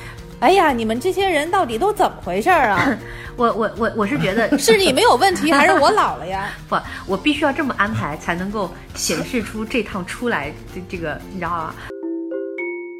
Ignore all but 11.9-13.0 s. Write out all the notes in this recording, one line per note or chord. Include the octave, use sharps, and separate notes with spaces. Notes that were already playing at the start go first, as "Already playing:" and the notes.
Already playing: E4 G4 C5
E4
G4 C5
F4 C#7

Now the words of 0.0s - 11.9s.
哎呀，你们这些人到底都怎么回事儿啊？我我我我是觉得 是你没有问题，还是我老了呀？不，我必须要这么安排，才能够显示出这趟出来这这个，你知道吗？